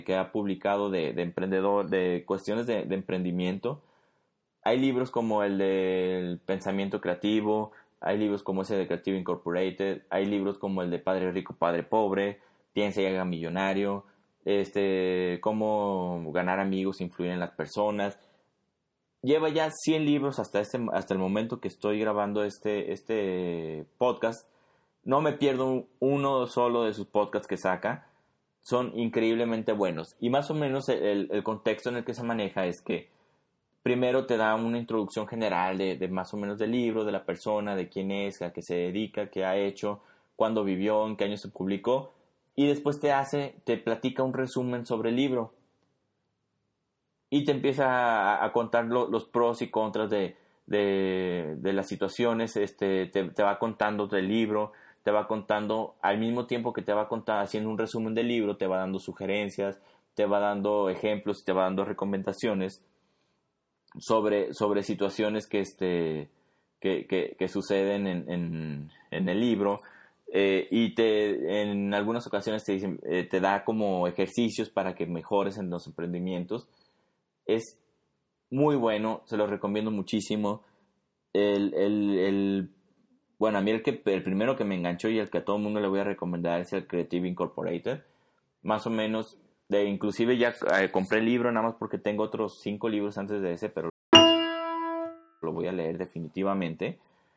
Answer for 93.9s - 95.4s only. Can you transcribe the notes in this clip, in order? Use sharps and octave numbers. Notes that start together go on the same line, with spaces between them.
E4 F7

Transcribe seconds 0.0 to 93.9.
que ha publicado de, de emprendedor, de cuestiones de, de emprendimiento. Hay libros como el del pensamiento creativo, hay libros como ese de Creative Incorporated, hay libros como el de Padre Rico, Padre Pobre, Piensa y haga millonario, este, cómo ganar amigos, influir en las personas. Lleva ya 100 libros hasta, este, hasta el momento que estoy grabando este, este podcast. No me pierdo uno solo de sus podcasts que saca. Son increíblemente buenos. Y más o menos el, contexto en el que se maneja es que primero te da una introducción general de, más o menos del libro, de la persona, de quién es, a qué se dedica, qué ha hecho, cuándo vivió, en qué año se publicó. Y después te hace, te platica un resumen sobre el libro. Y te empieza a, contar lo- los pros y contras de, de, de las situaciones, este, te, te va contando del libro, te va contando, al mismo tiempo que te va contando, haciendo un resumen del libro, te va dando sugerencias, te va dando ejemplos te va dando recomendaciones sobre, sobre situaciones que, este, que, que, suceden en, en, el libro. eh, y te, en algunas ocasiones te, dicen, eh, te da como ejercicios para que mejores en los emprendimientos. Es muy bueno, se los recomiendo muchísimo. El, el, bueno, a mí el, que, el primero que me enganchó y el que a todo el mundo le voy a recomendar es el Creative Incorporated. Más o menos, de, inclusive ya eh, compré el libro nada más porque tengo otros cinco libros antes de ese, pero